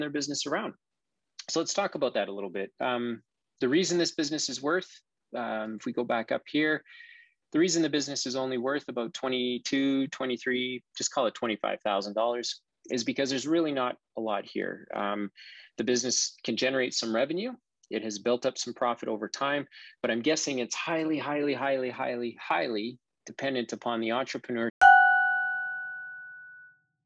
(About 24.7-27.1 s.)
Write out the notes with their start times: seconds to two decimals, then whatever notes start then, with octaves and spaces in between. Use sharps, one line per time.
24.81 F#5 G5 F#6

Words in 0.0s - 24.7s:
their business around. So let's talk about that a little bit. Um, the reason this business is worth, um, if we go back up here, the reason the business is only worth about 22, 23, just call it $25,000 is because there's really not a lot here. Um, the business can generate some revenue. It has built up some profit over time, but I'm guessing it's highly, highly, highly, highly, highly dependent upon the entrepreneur